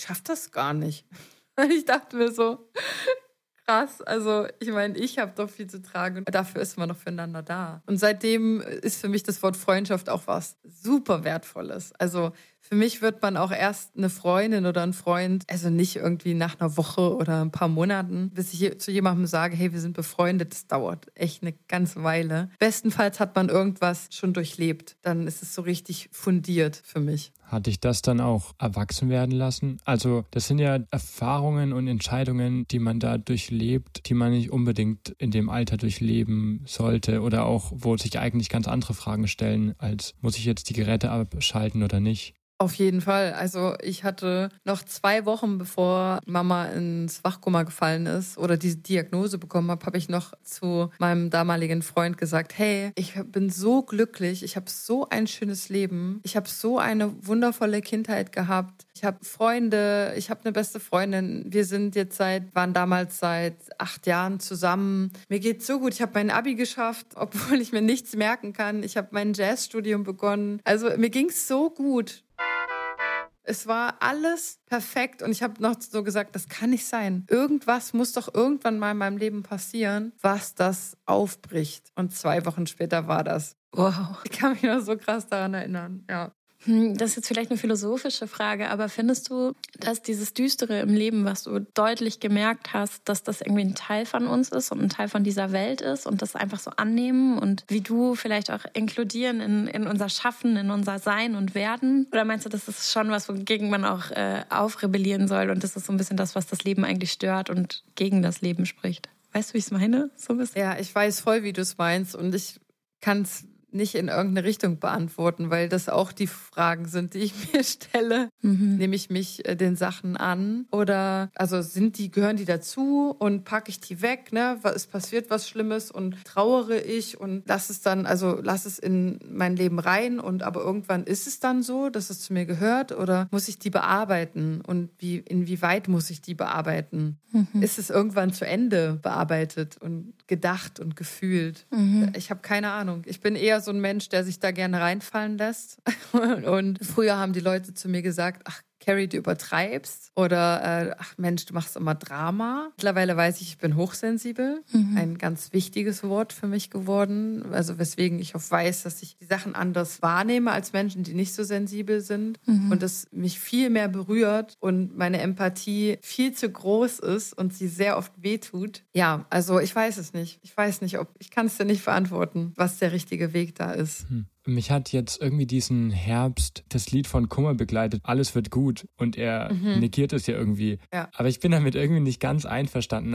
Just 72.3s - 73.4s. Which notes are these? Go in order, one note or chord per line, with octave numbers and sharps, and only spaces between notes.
D4 F4 B4 F5
E4 G4 B4
A3 E4 B4 D5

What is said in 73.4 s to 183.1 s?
Es war alles perfekt und ich habe noch so gesagt, das kann nicht sein. Irgendwas muss doch irgendwann mal in meinem Leben passieren, was das aufbricht. Und zwei Wochen später war das. Wow. Ich kann mich noch so krass daran erinnern. Ja. Hm, das ist jetzt vielleicht eine philosophische Frage, aber findest du, dass dieses Düstere im Leben, was du deutlich gemerkt hast, dass das irgendwie ein Teil von uns ist und ein Teil von dieser Welt ist und das einfach so annehmen und wie du vielleicht auch inkludieren in, in unser Schaffen, in unser Sein und Werden? Oder meinst du, das ist schon was, wogegen man auch äh, aufrebellieren soll und das ist so ein bisschen das, was das Leben eigentlich stört und gegen das Leben spricht? Weißt du, wie ich es meine? So ein bisschen? Ja, ich weiß voll, wie du es meinst und ich kann es nicht in irgendeine Richtung beantworten, weil das auch die Fragen sind, die ich mir stelle. Mhm. Nehme ich mich äh, den Sachen an oder also sind die gehören die dazu und packe ich die weg, ne? Es passiert was Schlimmes und trauere ich und lass es dann also lass es in mein Leben rein und aber irgendwann ist es dann so, dass es zu mir gehört oder muss ich die bearbeiten und wie inwieweit muss ich die bearbeiten? Mhm. Ist es irgendwann zu Ende bearbeitet und gedacht und gefühlt? Mhm. Ich habe keine Ahnung. Ich bin eher so ein Mensch, der sich da gerne reinfallen lässt. Und früher haben die Leute zu mir gesagt, ach, Carrie, du übertreibst oder äh, ach Mensch, du machst immer Drama. Mittlerweile weiß ich, ich bin hochsensibel. Mhm. Ein ganz wichtiges Wort für mich geworden. Also weswegen ich auch weiß, dass ich die Sachen anders wahrnehme als Menschen, die nicht so sensibel sind mhm. und es mich viel mehr berührt und meine Empathie viel zu groß ist und sie sehr oft wehtut. Ja, also ich weiß es nicht. Ich weiß nicht, ob ich kann es dir nicht verantworten, was der richtige Weg da ist. Hm. Mich hat jetzt irgendwie diesen Herbst das Lied von Kummer begleitet, alles wird gut und er mhm. negiert es ja irgendwie. Ja. Aber ich bin damit irgendwie nicht ganz einverstanden.